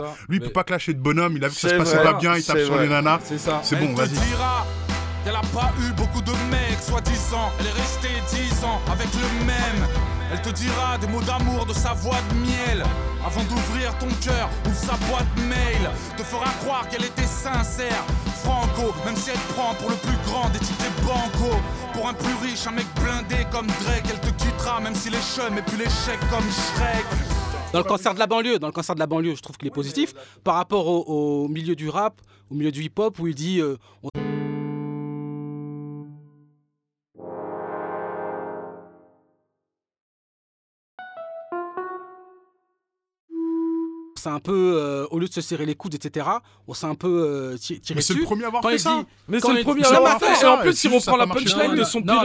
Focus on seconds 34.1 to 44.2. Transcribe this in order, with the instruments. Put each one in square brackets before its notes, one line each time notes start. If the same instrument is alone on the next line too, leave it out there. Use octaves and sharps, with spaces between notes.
[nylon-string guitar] D3 G#3 B3
[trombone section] F2 G#2 C3 D#3 F3
[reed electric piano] F#5
E5
F4
F#4
[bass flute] E4